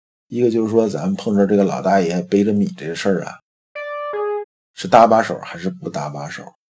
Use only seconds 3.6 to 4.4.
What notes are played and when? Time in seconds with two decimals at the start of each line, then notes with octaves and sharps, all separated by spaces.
3.75 D5
4.13 G#4